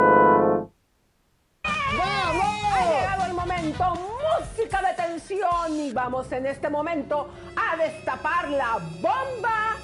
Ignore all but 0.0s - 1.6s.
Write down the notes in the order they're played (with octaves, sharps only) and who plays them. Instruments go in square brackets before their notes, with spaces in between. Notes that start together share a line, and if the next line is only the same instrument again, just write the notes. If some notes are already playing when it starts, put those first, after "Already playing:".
Already playing: [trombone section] G#1 G#2 F3 A3 B4